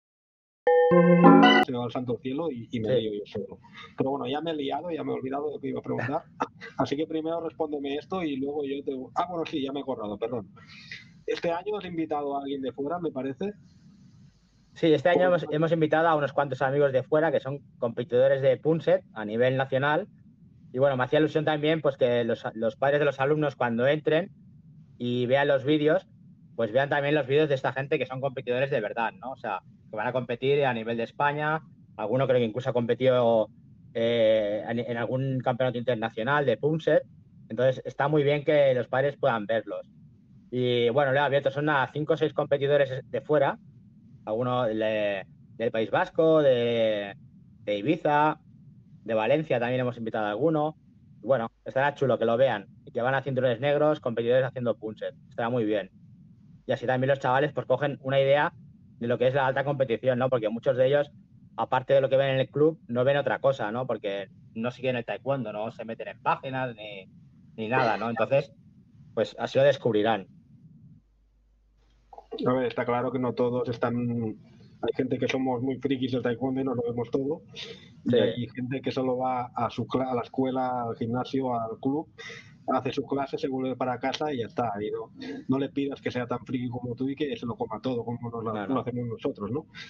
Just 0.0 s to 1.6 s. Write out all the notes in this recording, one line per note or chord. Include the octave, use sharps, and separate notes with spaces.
B4
F3 C5
A3 C#4 F#4
F#5 B5 F#6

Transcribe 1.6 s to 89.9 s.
se me va al santo cielo y, me lío yo solo. Pero bueno, ya me he liado, ya me he olvidado de lo que iba a preguntar. Así que primero respóndeme esto y luego yo te... Ah, bueno, sí, ya me he acordado, perdón. Este año has invitado a alguien de fuera, me parece. Sí, este año hemos, hemos invitado a unos cuantos amigos de fuera que son competidores de Punset a nivel nacional y bueno, me hacía ilusión también pues que los, padres de los alumnos cuando entren y vean los vídeos, pues vean también los vídeos de esta gente que son competidores de verdad, ¿no? O sea, que van a competir a nivel de España, alguno creo que incluso ha competido eh, en algún campeonato internacional de Punset. Entonces, está muy bien que los padres puedan verlos. Y bueno, le he abierto, son a cinco o seis competidores de fuera, algunos del País Vasco, de, de Ibiza, de Valencia también hemos invitado a alguno. Bueno, estará chulo que lo vean y que van a cinturones negros, competidores haciendo punches. Estará muy bien. Y así también los chavales pues cogen una idea de lo que es la alta competición, ¿no? Porque muchos de ellos, aparte de lo que ven en el club, no ven otra cosa, ¿no? Porque no siguen el taekwondo, no se meten en páginas ni, ni nada, ¿no? Entonces, pues así lo descubrirán. A ver, está claro que no todos están. Hay gente que somos muy frikis del taekwondo y nos lo vemos todo. Y hay gente que solo va a, su, a la escuela, al gimnasio, al club, hace su clase, se vuelve para casa y ya está. Y no, no le pidas que sea tan friki como tú y que se lo coma todo, como nos lo, hacemos nosotros, ¿no?